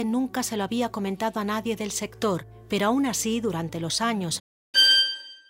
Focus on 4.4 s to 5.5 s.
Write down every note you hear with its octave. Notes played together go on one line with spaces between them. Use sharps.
G6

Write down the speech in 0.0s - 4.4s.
nunca se lo había comentado a nadie del sector, pero aún así, durante los años